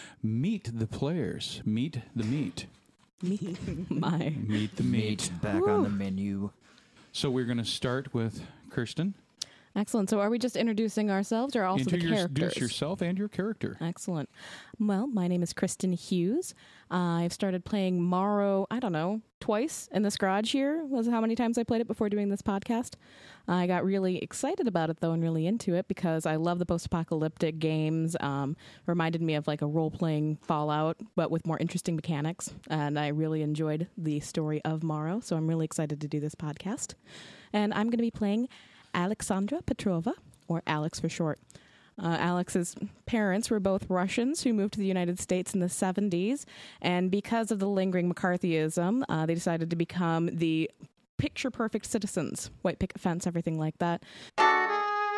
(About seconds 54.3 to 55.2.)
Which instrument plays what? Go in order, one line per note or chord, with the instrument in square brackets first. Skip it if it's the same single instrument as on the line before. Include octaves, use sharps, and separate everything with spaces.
[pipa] G#3 D4 A4 [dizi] F#4
[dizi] G#4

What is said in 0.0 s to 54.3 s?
meet the players. Meet the meat. Meet my meet the meat. meat back on the menu. So we're going to start with Kirsten. Excellent. So, are we just introducing ourselves or also the characters? Introduce yourself and your character. Excellent. Well, my name is Kristen Hughes. Uh, I've started playing Morrow, I don't know, twice in this garage here, was how many times I played it before doing this podcast. I got really excited about it, though, and really into it because I love the post apocalyptic games. Um, reminded me of like a role playing Fallout, but with more interesting mechanics. And I really enjoyed the story of Morrow. So, I'm really excited to do this podcast. And I'm going to be playing Alexandra Petrova, or Alex for short. Uh, Alex's parents were both Russians who moved to the United States in the 70s, and because of the lingering McCarthyism, uh, they decided to become the picture perfect citizens white picket fence, everything like that.